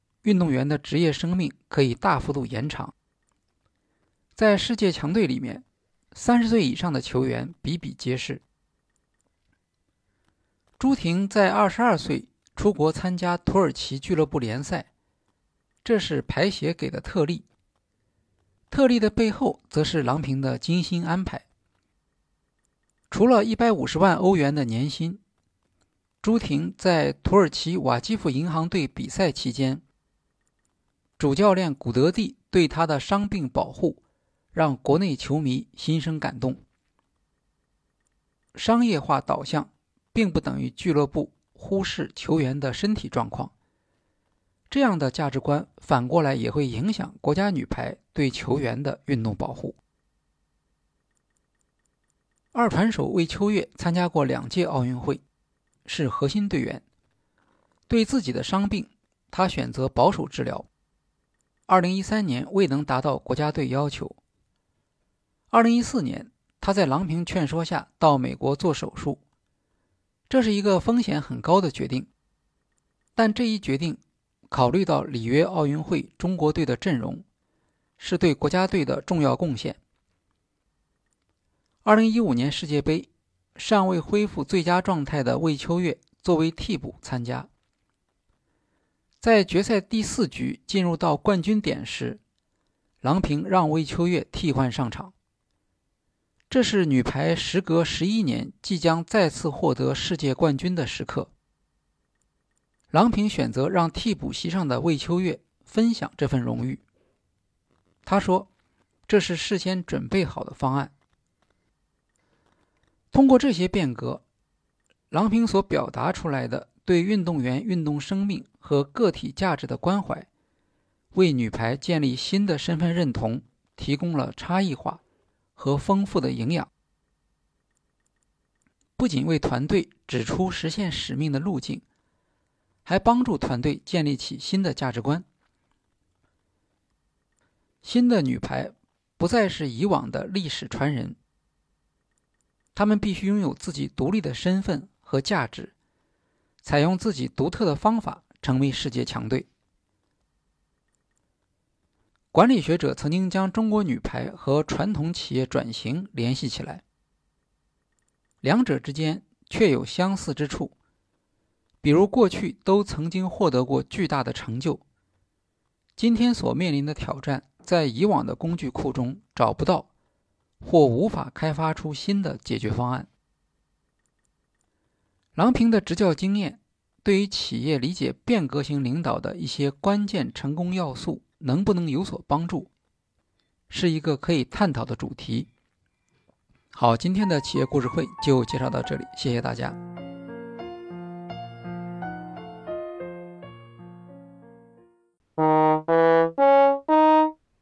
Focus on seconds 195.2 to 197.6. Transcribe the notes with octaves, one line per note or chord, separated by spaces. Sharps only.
D#3
E3
C#4
D#4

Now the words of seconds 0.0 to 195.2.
运动员的职业生命可以大幅度延长。在世界强队里面，三十岁以上的球员比比皆是。朱婷在二十二岁。出国参加土耳其俱乐部联赛，这是排协给的特例。特例的背后，则是郎平的精心安排。除了一百五十万欧元的年薪，朱婷在土耳其瓦基弗银行队比赛期间，主教练古德蒂对他的伤病保护，让国内球迷心生感动。商业化导向，并不等于俱乐部。忽视球员的身体状况，这样的价值观反过来也会影响国家女排对球员的运动保护。二传手魏秋月参加过两届奥运会，是核心队员。对自己的伤病，他选择保守治疗。二零一三年未能达到国家队要求。二零一四年，他在郎平劝说下到美国做手术。这是一个风险很高的决定，但这一决定考虑到里约奥运会中国队的阵容，是对国家队的重要贡献。二零一五年世界杯，尚未恢复最佳状态的魏秋月作为替补参加。在决赛第四局进入到冠军点时，郎平让魏秋月替换上场。这是女排时隔十一年即将再次获得世界冠军的时刻。郎平选择让替补席上的魏秋月分享这份荣誉。他说：“这是事先准备好的方案。”通过这些变革，郎平所表达出来的对运动员运动生命和个体价值的关怀，为女排建立新的身份认同提供了差异化。和丰富的营养，不仅为团队指出实现使命的路径，还帮助团队建立起新的价值观。新的女排不再是以往的历史传人，他们必须拥有自己独立的身份和价值，采用自己独特的方法，成为世界强队。管理学者曾经将中国女排和传统企业转型联系起来，两者之间确有相似之处，比如过去都曾经获得过巨大的成就，今天所面临的挑战，在以往的工具库中找不到，或无法开发出新的解决方案。郎平的执教经验，对于企业理解变革型领导的一些关键成功要素。能不能有所帮助，是一个可以探讨的主题。好，今天的企业故事会就介绍到这里，谢谢大家。